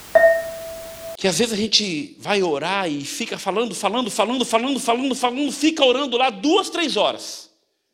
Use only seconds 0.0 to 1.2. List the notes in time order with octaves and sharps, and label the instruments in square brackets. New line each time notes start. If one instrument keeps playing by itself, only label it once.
[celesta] E5